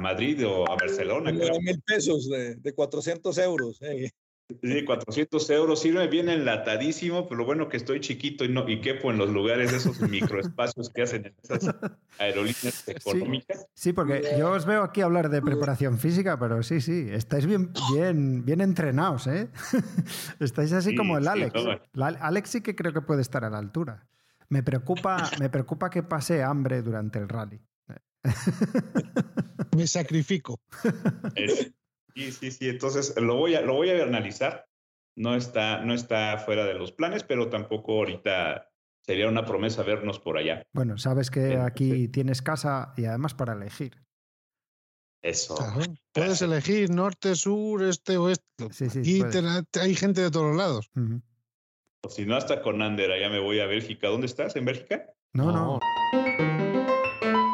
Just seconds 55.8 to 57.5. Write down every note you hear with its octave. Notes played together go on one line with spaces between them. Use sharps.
A#5
A#5
C4
C#7
D#3
G3
C4
C5
E7
A3
B5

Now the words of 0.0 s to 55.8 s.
Madrid o a Barcelona. mil pesos de, de 400 euros. Eh. Sí, 400 euros, sirve bien enlatadísimo, pero lo bueno que estoy chiquito y, no, y quepo en los lugares, esos microespacios que hacen en esas aerolíneas económicas. Sí, porque yo os veo aquí hablar de preparación física, pero sí, sí, estáis bien, bien, bien entrenados, ¿eh? estáis así como el Alex. Alex sí que creo que puede estar a la altura. Me preocupa, me preocupa que pase hambre durante el rally. Me sacrifico. Sí, sí, sí. Entonces lo voy a, lo voy a analizar. No está, no está fuera de los planes, pero tampoco ahorita sería una promesa vernos por allá. Bueno, sabes que aquí tienes casa y además para elegir. Eso. Puedes elegir norte, sur, este, oeste. Sí, sí, y hay gente de todos lados. O si no, hasta con Ander, allá me voy a Bélgica. ¿Dónde estás? ¿En Bélgica? No, no,